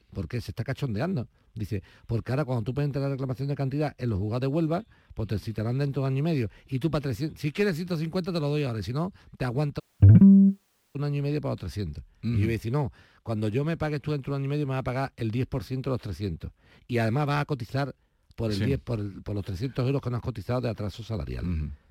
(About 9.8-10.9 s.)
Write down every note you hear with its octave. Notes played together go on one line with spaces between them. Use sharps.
G2
A2
F3
G3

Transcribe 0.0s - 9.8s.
¿Por qué? Se está cachondeando. Dice, porque ahora cuando tú presentas la reclamación de cantidad en los juzgados de Huelva, pues te citarán dentro de un año y medio. Y tú para 300, si quieres 150 te lo doy ahora, si no, te aguanta